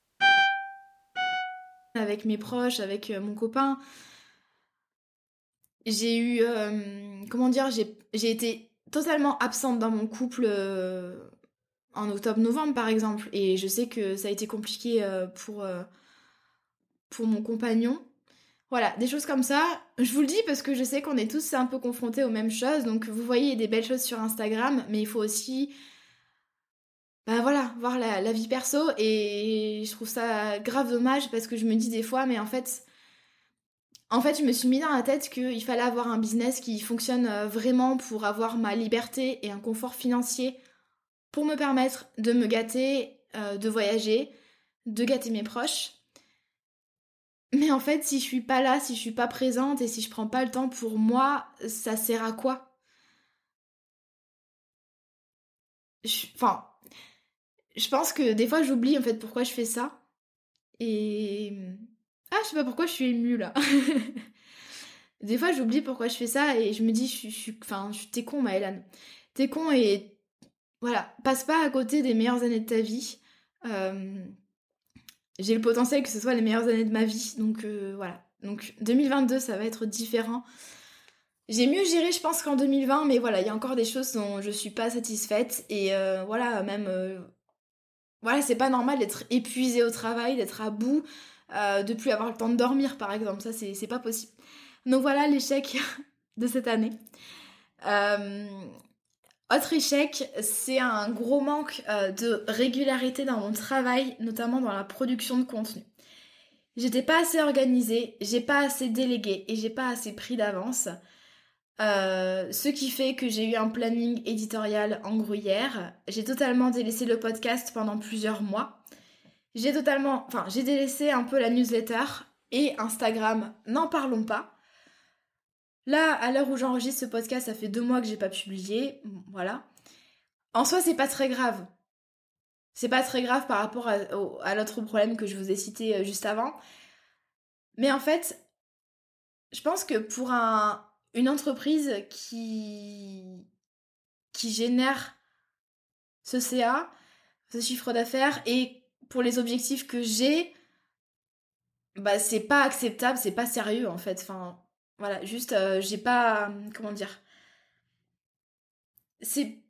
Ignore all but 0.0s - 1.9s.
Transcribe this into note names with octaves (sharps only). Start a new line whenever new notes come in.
G5
F#5